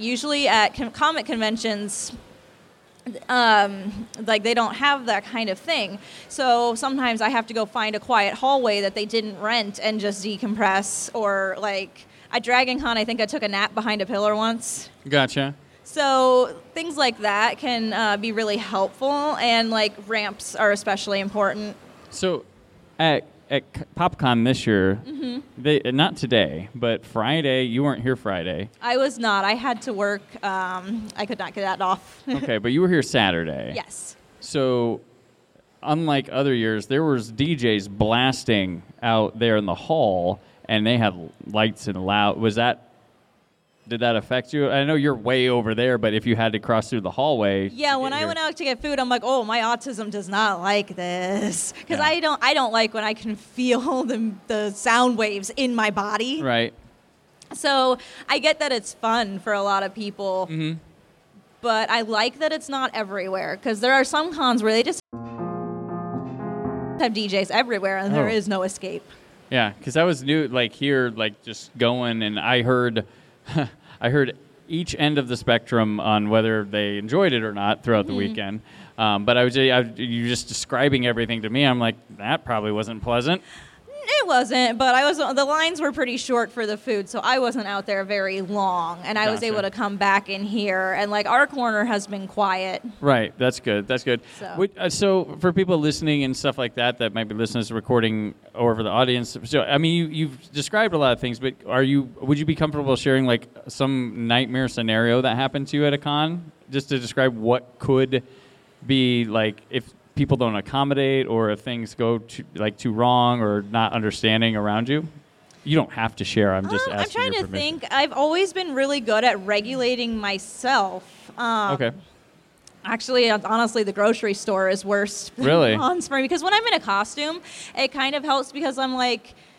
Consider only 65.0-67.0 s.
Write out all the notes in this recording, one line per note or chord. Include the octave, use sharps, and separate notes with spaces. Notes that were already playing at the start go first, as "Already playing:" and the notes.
A#2
F3 G#3
A#2
F3 G#3
C3
F3 G#3
C3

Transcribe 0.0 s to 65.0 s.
Usually at con- comic conventions, um, like they don't have that kind of thing. So sometimes I have to go find a quiet hallway that they didn't rent and just decompress. Or like at Dragon Con, I think I took a nap behind a pillar once. Gotcha. So things like that can uh, be really helpful, and like ramps are especially important. So, at at PopCon this year, Mm-hmm. they not today, but Friday. You weren't here Friday. I was not. I had to work. Um, I could not get that off. Okay, but you were here Saturday. yes. So, unlike other years, there was DJs blasting out there in the hall, and they had lights and loud. Was that? Did that affect you? I know you're way over there, but if you had to cross through the hallway, Yeah, when I went out to get food, I'm like, oh, my autism does not like this because Yeah. I don't. I don't like when I can feel the the sound waves in my body. right? So I get that it's fun for a lot of people. Mm-hmm. But I like that it's not everywhere because there are some cons where they just